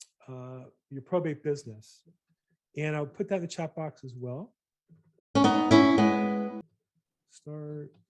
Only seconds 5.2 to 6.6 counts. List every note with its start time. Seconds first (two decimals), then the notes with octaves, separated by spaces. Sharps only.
5.35 C#4
5.44 B3 D#4
5.71 C#4 E4
5.98 G#3 B3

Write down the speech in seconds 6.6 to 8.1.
Start